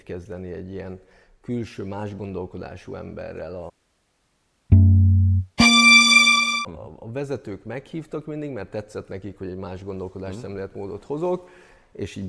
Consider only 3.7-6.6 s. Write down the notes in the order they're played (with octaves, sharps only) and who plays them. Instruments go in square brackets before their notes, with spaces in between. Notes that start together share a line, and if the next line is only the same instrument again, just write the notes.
[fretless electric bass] F#2 A3
[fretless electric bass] A#3 [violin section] D6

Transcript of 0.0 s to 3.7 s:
kezdeni egy ilyen külső, más gondolkodású emberrel. A,